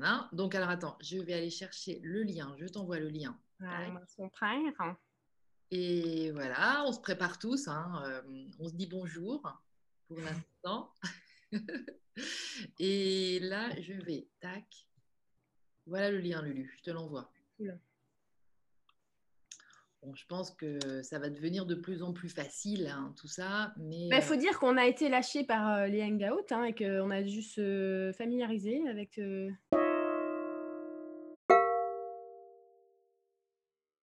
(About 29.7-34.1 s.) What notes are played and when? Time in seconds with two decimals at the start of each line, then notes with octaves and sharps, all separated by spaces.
29.72 D#4 F4 C#5 D#5 E5
31.50 G4 A#4 F5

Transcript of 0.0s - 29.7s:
Donc, alors attends, je vais aller chercher le lien. Je t'envoie le lien. Et voilà, on se prépare tous. Hein. Euh, on se dit bonjour pour l'instant. Et là, je vais, tac. Voilà le lien, Lulu, je te l'envoie. Bon, je pense que ça va devenir de plus en plus facile, hein, tout ça. Mais il bah, faut dire qu'on a été lâché par euh, les hangouts hein, et qu'on a dû se familiariser avec. Euh,